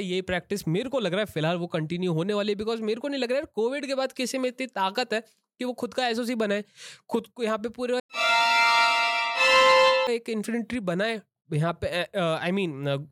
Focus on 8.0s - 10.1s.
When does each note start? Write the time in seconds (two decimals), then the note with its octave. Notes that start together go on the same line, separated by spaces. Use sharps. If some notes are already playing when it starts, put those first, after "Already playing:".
8.15 E5 F5 A#5 D6 E6
9.37 C5 A5 B5 C6 E6 F6